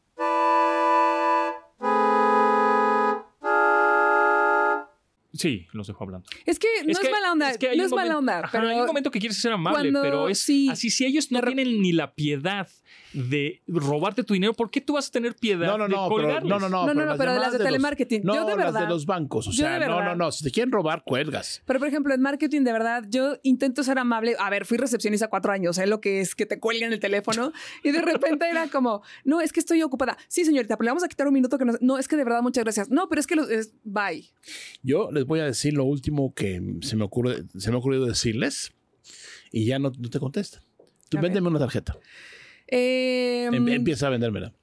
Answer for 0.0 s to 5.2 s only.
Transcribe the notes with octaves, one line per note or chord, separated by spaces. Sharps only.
E4 B4 D5 A5
A3 C4 G#4 B4
D4 F4 G#4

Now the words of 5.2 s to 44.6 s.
Sí, los dejo hablando. Es que no es, que- mala onda, es que hay no un es mala momento- onda, Ajá, pero hay un momento que quieres ser amable, cuando- pero es sí. así. Si ellos no tienen ni la piedad de robarte tu dinero, ¿por qué tú vas a tener piedad No, no, de no, pero, no, no, no. No, no, no, pero de las de los- telemarketing. No, Yo de las de verdad- los bancos. O sea, de no, no, verdad- no. Si te quieren robar, cuelgas. Pero, por ejemplo, en marketing, de verdad, yo intento ser amable. A ver, fui recepcionista cuatro años, sé lo que es que te cuelguen el teléfono y de repente era como, no, es que estoy ocupada. Sí, señorita, pero le vamos a quitar un minuto que no. No, es que de verdad, muchas gracias. No, pero es que los, es, bye. Yo les voy a decir lo último que se me ocurre, se me ha ocurrido decirles y ya no, no te contestan. Tú véndeme una tarjeta. Eh, Em- empieza a vendérmela.